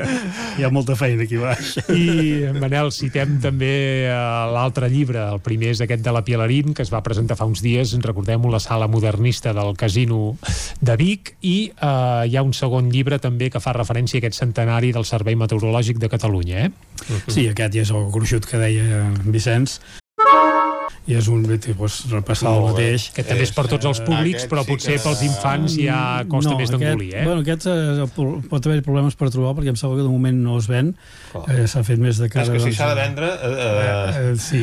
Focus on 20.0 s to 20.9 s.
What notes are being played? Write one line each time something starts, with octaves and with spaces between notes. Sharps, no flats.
A4
C#5
D#4